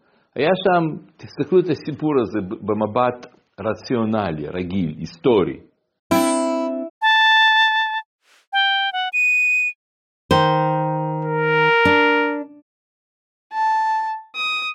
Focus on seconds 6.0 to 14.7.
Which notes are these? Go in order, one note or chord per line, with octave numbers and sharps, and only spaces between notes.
C4 D4 E4
A5
G5
F#5
D#7
D#3 C5
A#4
D4
A5
D#6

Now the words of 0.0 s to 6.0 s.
היה שם, תסתכלו את הסיפור הזה במבט רציונלי, רגיל, היסטורי.